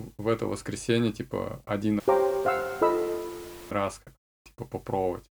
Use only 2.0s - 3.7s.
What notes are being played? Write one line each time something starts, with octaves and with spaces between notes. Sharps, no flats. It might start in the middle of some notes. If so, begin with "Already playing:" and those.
G4 C5 C#5 F5 A#5 D6
C5 F5 F#5 E6
F4 A4 D#5 B5 E6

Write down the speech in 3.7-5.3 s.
раз, как, типа, попробовать?